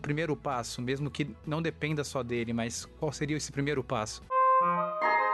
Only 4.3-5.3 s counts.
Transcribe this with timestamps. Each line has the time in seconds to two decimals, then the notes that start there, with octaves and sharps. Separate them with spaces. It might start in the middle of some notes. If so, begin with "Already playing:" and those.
4.31 C5
4.61 F3
4.77 D#5
5.01 G#4 A#5 C6
5.18 C5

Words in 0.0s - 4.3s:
primeiro passo, mesmo que não dependa só dele, mas qual seria esse primeiro passo?